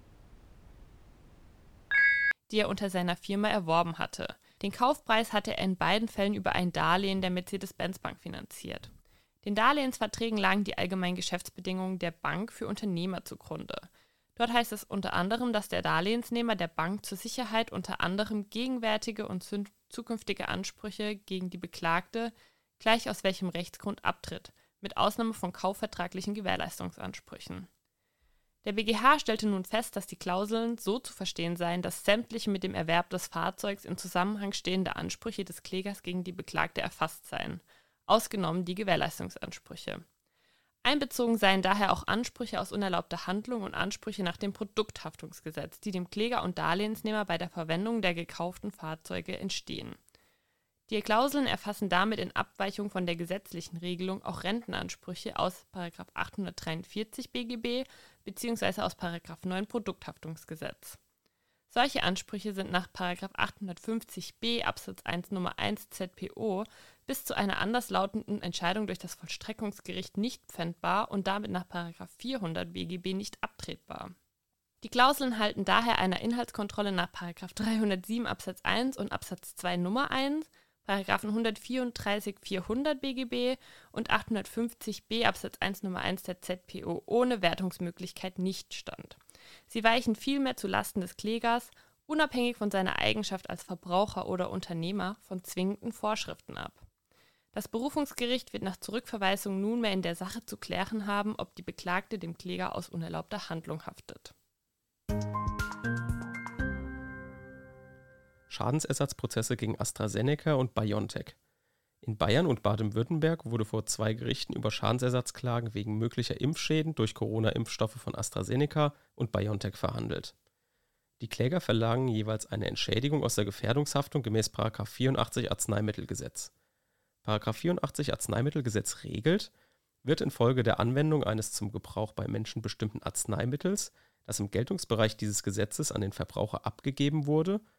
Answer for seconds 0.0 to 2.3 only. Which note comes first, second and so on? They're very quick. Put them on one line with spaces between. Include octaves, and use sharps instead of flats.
G#6 C#7 B6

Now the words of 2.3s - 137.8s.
die er unter seiner Firma erworben hatte. Den Kaufpreis hatte er in beiden Fällen über ein Darlehen der Mercedes-Benz-Bank finanziert. Den Darlehensverträgen lagen die allgemeinen Geschäftsbedingungen der Bank für Unternehmer zugrunde. Dort heißt es unter anderem, dass der Darlehensnehmer der Bank zur Sicherheit unter anderem gegenwärtige und zukünftige Ansprüche gegen die Beklagte, gleich aus welchem Rechtsgrund abtritt, mit Ausnahme von kaufvertraglichen Gewährleistungsansprüchen. Der BGH stellte nun fest, dass die Klauseln so zu verstehen seien, dass sämtliche mit dem Erwerb des Fahrzeugs im Zusammenhang stehende Ansprüche des Klägers gegen die Beklagte erfasst seien ausgenommen die Gewährleistungsansprüche. Einbezogen seien daher auch Ansprüche aus unerlaubter Handlung und Ansprüche nach dem Produkthaftungsgesetz, die dem Kläger und Darlehensnehmer bei der Verwendung der gekauften Fahrzeuge entstehen. Die Klauseln erfassen damit in Abweichung von der gesetzlichen Regelung auch Rentenansprüche aus 843 BGB bzw. aus 9 Produkthaftungsgesetz. Solche Ansprüche sind nach 850b Absatz 1 Nummer 1 ZPO bis zu einer anderslautenden Entscheidung durch das Vollstreckungsgericht nicht pfändbar und damit nach 400 BGB nicht abtretbar. Die Klauseln halten daher einer Inhaltskontrolle nach 307 Absatz 1 und Absatz 2 Nummer 1, 134 400 BGB und 850b Absatz 1 Nummer 1 der ZPO ohne Wertungsmöglichkeit nicht stand. Sie weichen vielmehr zu Lasten des Klägers, unabhängig von seiner Eigenschaft als Verbraucher oder Unternehmer, von zwingenden Vorschriften ab. Das Berufungsgericht wird nach Zurückverweisung nunmehr in der Sache zu klären haben, ob die Beklagte dem Kläger aus unerlaubter Handlung haftet. Schadensersatzprozesse gegen AstraZeneca und BioNTech. In Bayern und Baden-Württemberg wurde vor zwei Gerichten über Schadensersatzklagen wegen möglicher Impfschäden durch Corona-Impfstoffe von AstraZeneca und BioNTech verhandelt. Die Kläger verlangen jeweils eine Entschädigung aus der Gefährdungshaftung gemäß 84 Arzneimittelgesetz. 84 Arzneimittelgesetz regelt, wird infolge der Anwendung eines zum Gebrauch bei Menschen bestimmten Arzneimittels, das im Geltungsbereich dieses Gesetzes an den Verbraucher abgegeben wurde